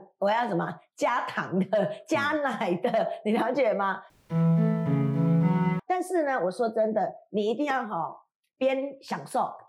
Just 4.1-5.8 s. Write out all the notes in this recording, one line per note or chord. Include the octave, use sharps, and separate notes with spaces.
E3
A3
C#3
E3
F#3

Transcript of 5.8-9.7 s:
但是呢，我说真的，你一定要哈边享受